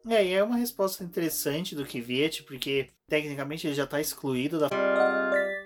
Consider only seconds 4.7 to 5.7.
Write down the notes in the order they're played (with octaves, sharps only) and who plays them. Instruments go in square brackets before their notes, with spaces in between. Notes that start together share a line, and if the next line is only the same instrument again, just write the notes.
[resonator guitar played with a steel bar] G3 [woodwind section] G#3 C4 F4
[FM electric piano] D#5 F#5
D5 A6 B6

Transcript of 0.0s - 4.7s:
É, e é uma resposta interessante do Kvyat, porque tecnicamente ele já está excluído da